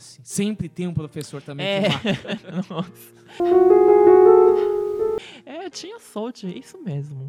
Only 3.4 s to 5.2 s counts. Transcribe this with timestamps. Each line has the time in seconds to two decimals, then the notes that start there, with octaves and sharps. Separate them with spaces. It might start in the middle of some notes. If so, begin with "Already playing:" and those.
Already playing: F4
3.51 F#4
3.70 G#4
3.88 G#4
4.07 F#4
4.25 A4
4.44 G#4
4.99 A4